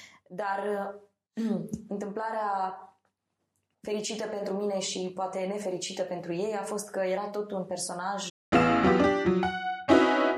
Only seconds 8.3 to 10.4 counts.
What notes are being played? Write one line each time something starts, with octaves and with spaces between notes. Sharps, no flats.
A1 B3 G#4 F5 E7
F#3 B3 F4 G4
D4 G4
F3 F#3
F#5
C4 C#4 D#4 E4 F#4 B4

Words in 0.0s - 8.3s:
dar uh, întâmplarea fericită pentru mine și poate nefericită pentru ei a fost că era tot un personaj